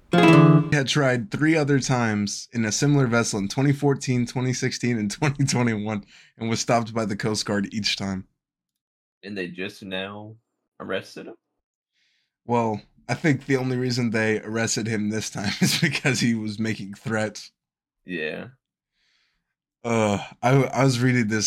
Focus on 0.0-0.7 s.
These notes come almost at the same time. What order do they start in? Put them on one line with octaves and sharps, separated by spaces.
F3 G#4 E4 E3 D3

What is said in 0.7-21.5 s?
had tried three other times in a similar vessel in 2014, 2016, and 2021 and was stopped by the Coast Guard each time. And they just now arrested him? Well, I think the only reason they arrested him this time is because he was making threats. Yeah. Uh, I I was reading this.